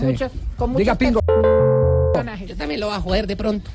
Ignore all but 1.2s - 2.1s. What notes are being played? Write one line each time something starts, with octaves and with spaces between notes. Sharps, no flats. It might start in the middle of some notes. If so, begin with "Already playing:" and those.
Already playing: E2
A4 C5
A3
A4 C5
C3
E2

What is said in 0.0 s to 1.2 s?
muchos, con Diga, muchos Pingo.